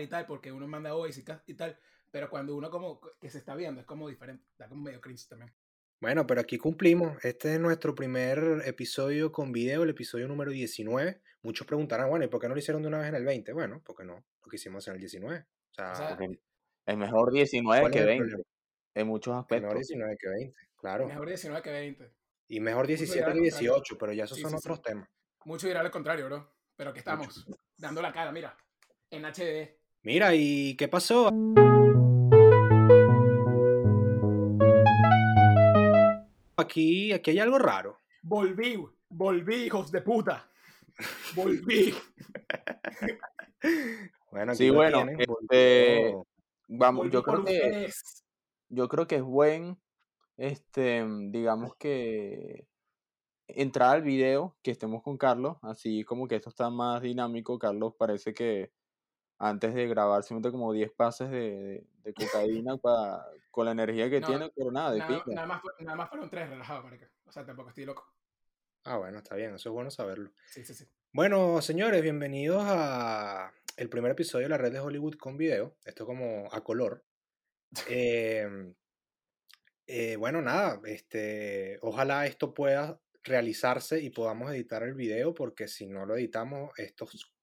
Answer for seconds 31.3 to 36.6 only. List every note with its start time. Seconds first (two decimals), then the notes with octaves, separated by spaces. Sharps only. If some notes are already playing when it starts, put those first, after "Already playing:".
Already playing: A3
31.56 B2 G#4
31.94 B2
32.32 A2 A4
32.51 B4
32.70 A2 A4
32.89 B4
33.08 B2
33.46 B2
33.84 G#2
34.22 G#2
34.60 A2 C#5
34.86 G#5
34.99 A2 E5
35.11 F#5
35.36 G#2 F#5
35.56 E5
35.74 G#3 D#5
35.93 E5